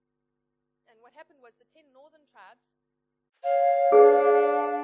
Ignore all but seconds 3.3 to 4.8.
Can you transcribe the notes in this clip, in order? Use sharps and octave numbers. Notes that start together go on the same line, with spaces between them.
C#5 F5
D4 G#4 B4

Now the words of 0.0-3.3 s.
And what happened was the 10 northern tribes